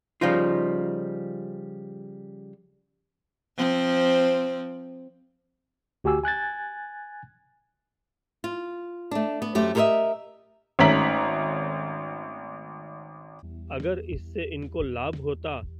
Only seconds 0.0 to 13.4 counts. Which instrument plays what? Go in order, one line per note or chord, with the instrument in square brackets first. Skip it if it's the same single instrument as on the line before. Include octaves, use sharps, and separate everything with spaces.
[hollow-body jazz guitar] C#3 F3 G3 D#4 F4
[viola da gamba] F3 C4
[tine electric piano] D2 F#4 G4 G#5 E6
G#5 F#6 G#6 A6
[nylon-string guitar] F4
A3 D4
B3
F#2 A3 G4 C5
G4 A4 A#4 C5 D#5 E5
[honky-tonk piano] G#1 A3 C#4 A#5 B6 F#7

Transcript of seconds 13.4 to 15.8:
अगर इससे इनको लाभ होता